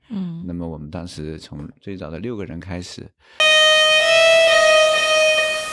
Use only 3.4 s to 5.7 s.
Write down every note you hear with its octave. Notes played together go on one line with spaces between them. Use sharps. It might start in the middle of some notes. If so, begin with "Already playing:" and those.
Already playing: D#5
E5
D#5
D#5